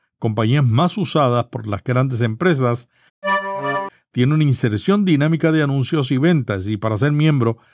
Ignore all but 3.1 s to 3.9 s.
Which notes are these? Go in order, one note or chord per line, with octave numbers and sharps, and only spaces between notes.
G3 D5
G3
C#3
D5
G3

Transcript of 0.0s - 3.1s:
compañías más usadas por las grandes empresas.